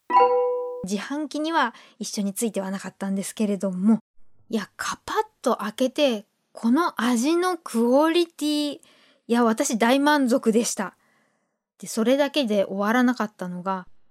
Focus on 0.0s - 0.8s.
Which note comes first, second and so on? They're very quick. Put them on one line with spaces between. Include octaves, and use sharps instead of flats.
F4 B5 G5 B4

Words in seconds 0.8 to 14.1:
自販機には一緒についてはなかったんですけれども。いや、カパッと開けて、この味のクオリティ、いや、私大満足でした。で、それだけで終わらなかったのが、